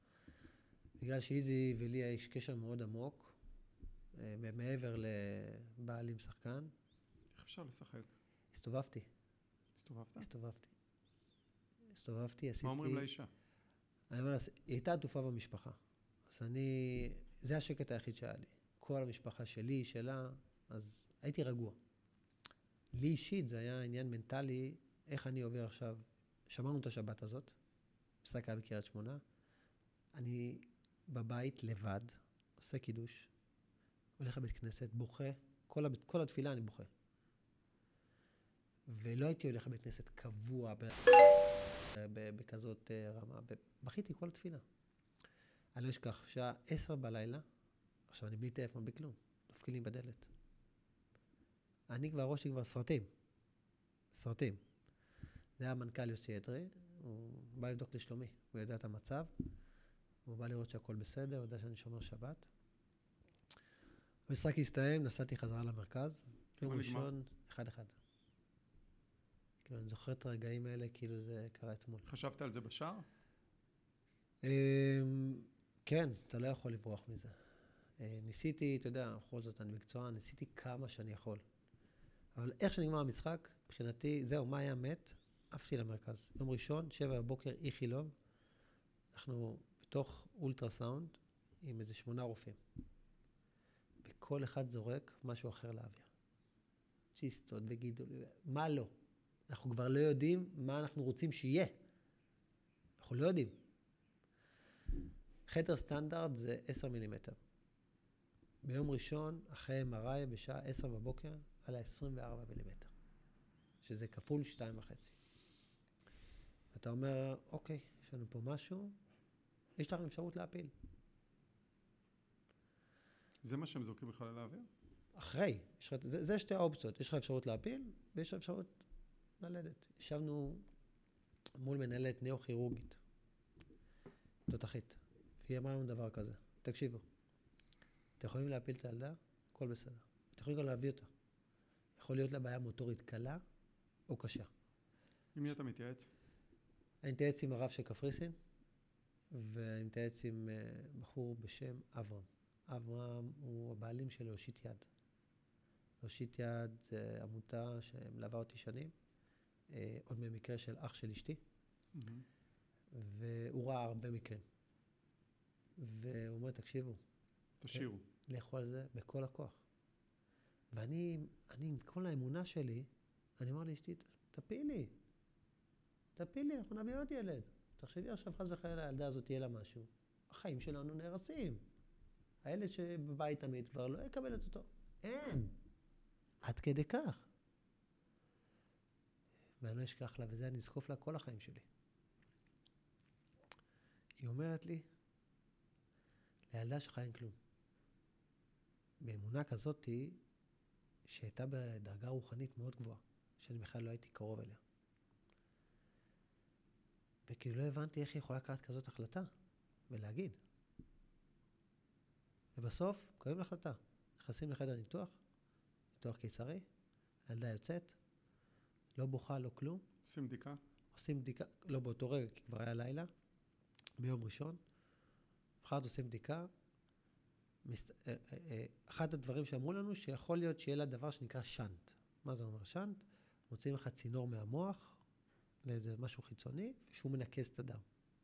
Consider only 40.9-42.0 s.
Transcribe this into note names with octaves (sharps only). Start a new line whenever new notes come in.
B4
G#5
D5